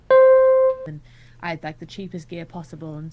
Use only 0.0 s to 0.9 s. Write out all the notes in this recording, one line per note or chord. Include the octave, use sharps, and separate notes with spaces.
C5